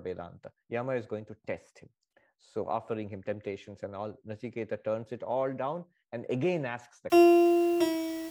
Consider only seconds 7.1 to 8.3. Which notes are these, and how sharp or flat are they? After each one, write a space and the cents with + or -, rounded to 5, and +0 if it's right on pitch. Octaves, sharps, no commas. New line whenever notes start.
F4 -25
E4 -30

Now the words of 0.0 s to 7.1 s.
Vedanta. Yama is going to test him. So offering him temptations and all, Nachiketa turns it all down and again asks the